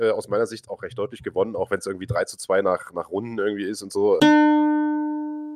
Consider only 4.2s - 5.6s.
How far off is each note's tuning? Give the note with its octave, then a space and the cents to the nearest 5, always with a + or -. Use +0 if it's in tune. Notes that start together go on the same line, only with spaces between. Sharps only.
D4 +45